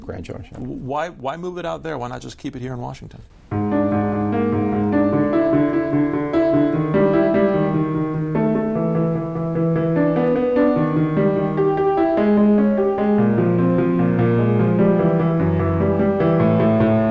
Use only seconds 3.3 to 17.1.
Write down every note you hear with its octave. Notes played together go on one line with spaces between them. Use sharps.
G#2
D4
G#2
G#2
A#3
G#2
G#2
D4
D3
E4
D3
E4
D3
D3
E4
D3
D#3
G3
E4
G3
D#3
D#3
D#3
D#3
A3
A3
E3
E3
E3
E3
E3
E3
D4
B3
B3
D4
D#3
D#3
G3
D#3
G4
G4
E4
G#3
G#3
C#4
G4
G#3
A#2
F3
C4
F3
A#2
A#2
G#3
F3
G3
E3
E3
F#2
E3
G3
G3
E3
A2
A2
A2